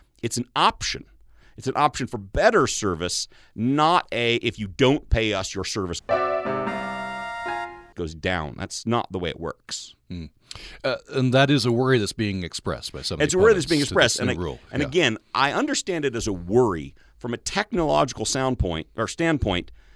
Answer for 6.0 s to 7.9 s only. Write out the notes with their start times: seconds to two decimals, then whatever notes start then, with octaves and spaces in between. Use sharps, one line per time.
6.09 C4 F#4 D5 E5 D6
6.45 G#2 C3
6.67 C2 F5 A#5
7.46 F4 G#5